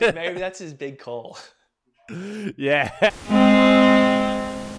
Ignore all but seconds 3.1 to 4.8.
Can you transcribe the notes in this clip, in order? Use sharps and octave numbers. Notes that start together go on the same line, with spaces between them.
G#3 C4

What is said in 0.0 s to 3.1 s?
Maybe that's his big call. Yeah,